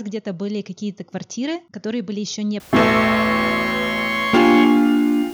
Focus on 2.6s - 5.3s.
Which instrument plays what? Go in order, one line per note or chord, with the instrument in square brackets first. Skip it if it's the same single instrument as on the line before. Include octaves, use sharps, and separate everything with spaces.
[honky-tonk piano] A1 E2 B2 [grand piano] A3 [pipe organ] C#5 C6 C#6
[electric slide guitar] A#3 D4 G#5 [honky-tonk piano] F4 G4